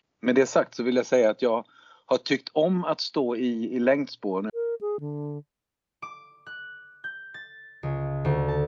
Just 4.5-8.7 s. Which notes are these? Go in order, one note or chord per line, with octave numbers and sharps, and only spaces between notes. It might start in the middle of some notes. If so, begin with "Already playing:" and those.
A#4
G#4
D3
D6
F#6
G6
A6
C#2
D2
A5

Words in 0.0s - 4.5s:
med det sagt så vill jag säga att jag har tyckt om att stå i, i längdspåren.